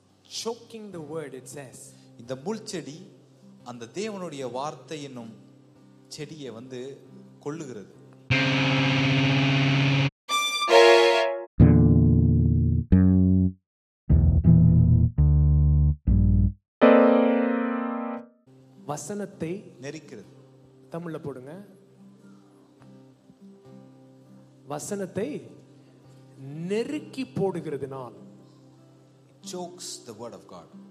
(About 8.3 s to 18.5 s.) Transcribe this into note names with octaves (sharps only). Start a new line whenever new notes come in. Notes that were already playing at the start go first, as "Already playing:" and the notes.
C#3 C4
D6
F4 A#4 C#5 E5 G#5
E2 A#2 D3
F#2
D1 B1 E2
E1 A#2 E3
D2
A#1 G2
A#3 C4 A4 B4 D5 D#5